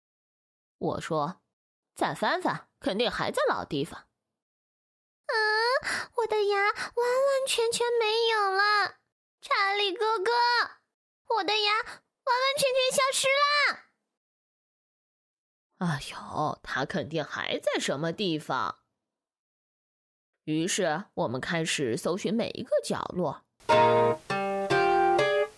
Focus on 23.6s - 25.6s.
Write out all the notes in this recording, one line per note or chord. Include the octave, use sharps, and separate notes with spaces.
A#2 G#3 D#4 A#4
G3
F3 G4
G#4 D5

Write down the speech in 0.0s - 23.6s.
我说：“再翻翻，肯定还在老地方。”嗯，我的牙完完全全没有了，查理哥哥，我的牙。完完全全消失了！哎呦，他肯定还在什么地方。于是我们开始搜寻每一个角落。